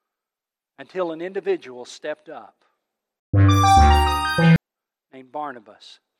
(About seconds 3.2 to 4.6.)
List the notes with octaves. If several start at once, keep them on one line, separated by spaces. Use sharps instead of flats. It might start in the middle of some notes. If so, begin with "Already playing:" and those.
G2
D6
G5
D2
A#5
D#6
G6
E3